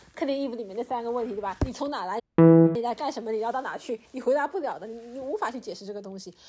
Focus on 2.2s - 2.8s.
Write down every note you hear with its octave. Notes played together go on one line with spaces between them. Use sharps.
E3